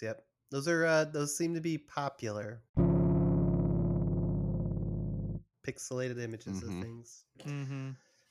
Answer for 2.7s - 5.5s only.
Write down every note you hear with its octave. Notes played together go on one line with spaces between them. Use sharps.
G#1 C#3 F3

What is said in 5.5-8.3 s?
Pixelated images Mhm. of things. Mm-hmm.